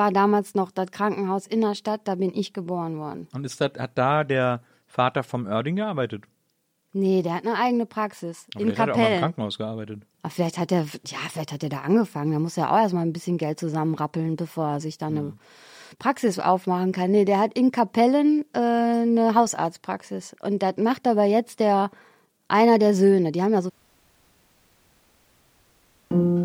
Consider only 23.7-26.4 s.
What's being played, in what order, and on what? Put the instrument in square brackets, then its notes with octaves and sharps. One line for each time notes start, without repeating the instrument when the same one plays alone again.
[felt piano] F3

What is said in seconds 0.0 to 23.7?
war damals noch das Krankenhaus in der Stadt, da bin ich geboren worden. Und ist das, hat da der Vater vom Oerding gearbeitet? Nee, der hat eine eigene Praxis. Aber in der hat auch mal im Kapellen. Krankenhaus gearbeitet. Aber vielleicht hat er, ja, vielleicht hat er da angefangen. Da muss er auch erstmal ein bisschen Geld zusammenrappeln, bevor er sich dann eine Praxis aufmachen kann. Nee, der hat in Kapellen äh, eine Hausarztpraxis. Und das macht aber jetzt der einer der Söhne. Die haben ja so